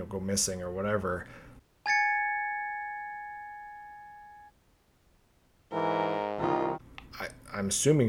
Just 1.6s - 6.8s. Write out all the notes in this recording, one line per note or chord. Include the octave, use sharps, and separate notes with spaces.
G#5 G#6 A6 C#7
G#2 E3 A#4
C2 D#3 F4